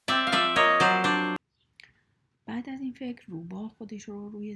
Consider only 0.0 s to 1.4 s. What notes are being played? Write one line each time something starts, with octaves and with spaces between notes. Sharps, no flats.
C4 D5 E5
F5
F3 D5 E5
A#3 C#5 D#5
F#3 C5 D5
D4 C5 D5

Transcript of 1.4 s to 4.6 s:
بعد از این فکر روباه خودش رو روی